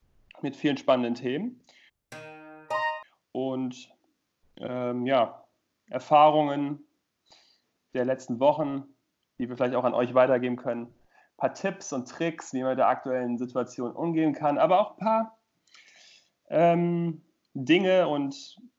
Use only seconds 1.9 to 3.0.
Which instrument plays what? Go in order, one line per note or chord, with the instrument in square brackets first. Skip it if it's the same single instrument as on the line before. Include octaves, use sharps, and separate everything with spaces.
[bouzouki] D#3
[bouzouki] D#5 [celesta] G#5 C6 [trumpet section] A#5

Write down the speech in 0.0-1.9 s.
mit vielen spannenden Themen